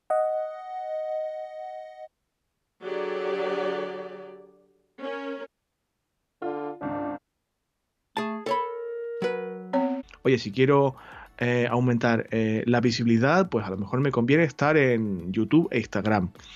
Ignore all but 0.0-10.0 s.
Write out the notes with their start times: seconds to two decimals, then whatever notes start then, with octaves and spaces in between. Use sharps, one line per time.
0.10 D#5 F#5
2.83 D3 F#3 G4 G#4 D5
5.03 C#4 A#4
6.42 D3 F4
6.81 G#1 C#2 D4
8.17 A3 G#4 A5
8.46 A4 A#4 C#5 B5
9.22 F#3 B4
9.73 B3 C4 C#5